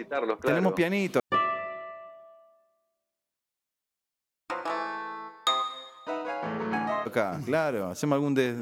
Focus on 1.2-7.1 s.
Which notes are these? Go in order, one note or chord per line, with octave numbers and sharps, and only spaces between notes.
D5 E5
B2 F3 F#3
E3 G#3 A3
C3 C6 D#6
D#4 B4 E5 F#5
B4 C#5 F5 G#5
E2 A2 G#3 A3
A2 F#3 A3
A1 D3 F#5 G#5
D#5 E5 C6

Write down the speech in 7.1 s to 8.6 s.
acá, claro. Hacemos algún des-